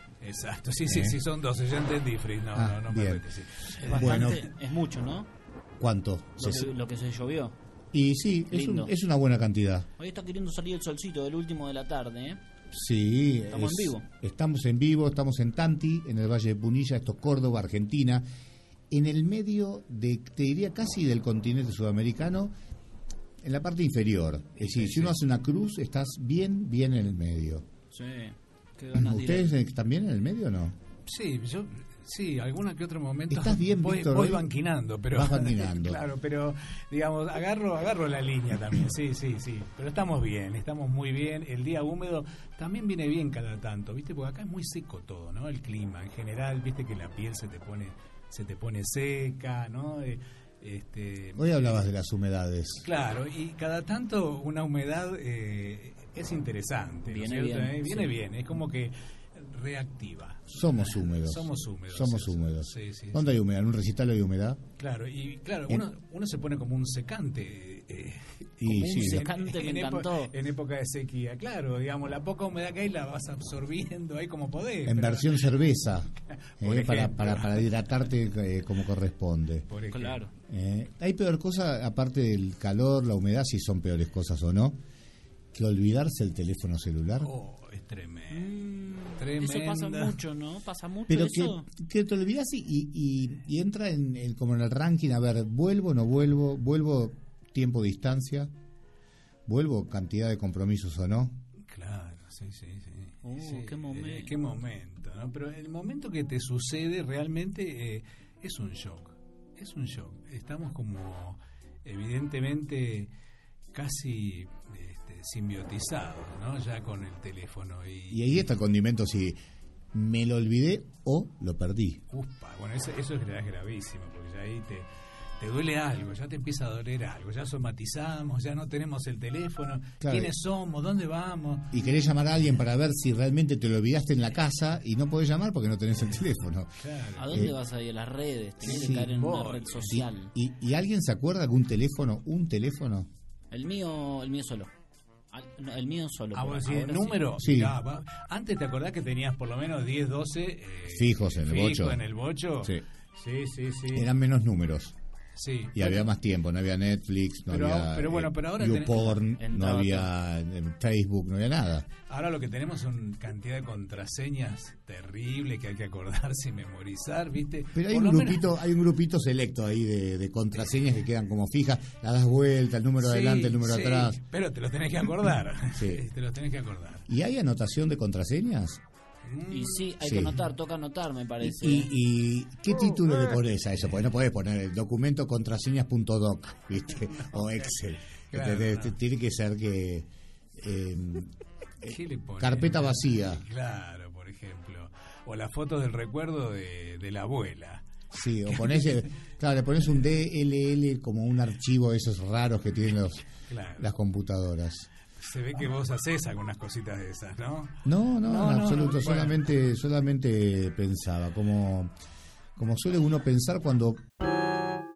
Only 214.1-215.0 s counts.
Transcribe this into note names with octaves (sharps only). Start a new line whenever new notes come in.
F#2 D#3 F#3 E4 F4 G4 C5 G#5